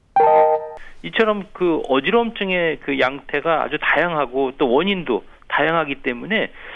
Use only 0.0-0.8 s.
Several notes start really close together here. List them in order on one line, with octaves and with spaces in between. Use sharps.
G5 A#4 A5 D#5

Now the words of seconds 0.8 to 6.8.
이처럼 그 어지러움증의 그 양태가 아주 다양하고 또 원인도 다양하기 때문에